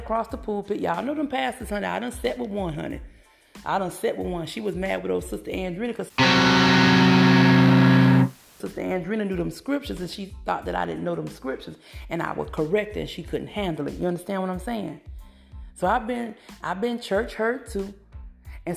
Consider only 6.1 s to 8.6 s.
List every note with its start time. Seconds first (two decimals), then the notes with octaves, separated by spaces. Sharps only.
6.19 C3 F#3